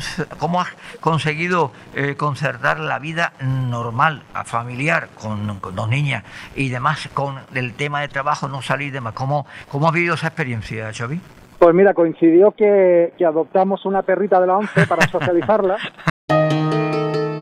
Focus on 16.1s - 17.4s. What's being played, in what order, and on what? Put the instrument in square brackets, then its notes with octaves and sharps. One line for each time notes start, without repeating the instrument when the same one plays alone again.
[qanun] D#3 [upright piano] D#5
[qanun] D#3
A3
A4
A4